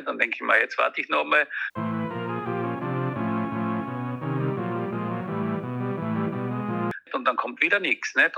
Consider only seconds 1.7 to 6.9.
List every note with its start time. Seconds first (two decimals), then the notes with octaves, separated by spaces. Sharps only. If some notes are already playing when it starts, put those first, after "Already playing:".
1.75 A2 E3 C5
1.94 B4
2.10 A#2 F3 A#4
2.29 G#4
2.46 A#2 F3 G4
2.63 C#4
2.81 C3 F3 D4
3.16 A2 F3 C#4
3.52 A2 F3
3.87 B2
4.21 C3 D#3 C#4
4.40 G3
4.57 A#2 F3 F#3
4.75 G3
4.92 A#2 F3 G#3
5.10 F#3
5.28 A2 E3 G3
5.63 B2
5.80 G3
5.97 A2 E3
6.16 G3
6.32 B2 G3
6.51 G#3
6.68 A#2 F3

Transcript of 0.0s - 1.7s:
dann denke ich mal, jetzt warte ich noch mal